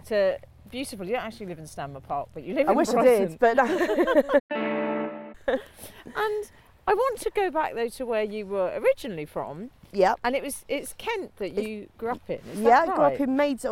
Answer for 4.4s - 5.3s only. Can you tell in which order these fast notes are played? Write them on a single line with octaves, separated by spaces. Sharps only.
D4 A3 D#3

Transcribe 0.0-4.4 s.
to beautiful. You don't actually live in Stanmer Park, but you live I in wish I did, but